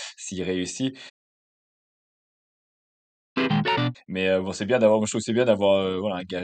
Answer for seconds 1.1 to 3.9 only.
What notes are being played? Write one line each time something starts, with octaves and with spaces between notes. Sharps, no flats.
C4 E4 G4 G#4 B4
A#2 D#3 G#3 G5
F#4 A4 C#5 E5 A#5
B2 D4 D5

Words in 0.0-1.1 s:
s'il réussit.